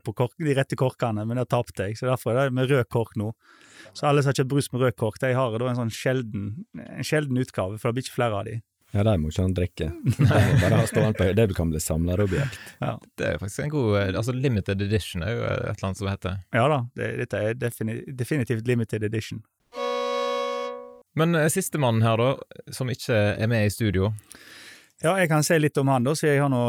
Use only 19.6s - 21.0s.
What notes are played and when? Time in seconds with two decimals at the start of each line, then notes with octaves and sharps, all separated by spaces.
19.74 B3 C#5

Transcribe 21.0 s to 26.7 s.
Men eh, sistemann her, da, som ikke er med i studio. Ja, jeg kan si litt om han, da, siden jeg har nå